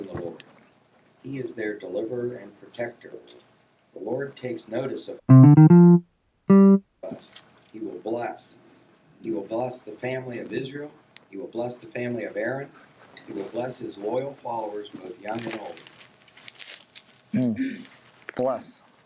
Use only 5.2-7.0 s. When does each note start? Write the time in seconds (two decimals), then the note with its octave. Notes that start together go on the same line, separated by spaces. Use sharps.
5.30 C3
5.43 D3
5.57 D#3
5.70 F3
6.50 G3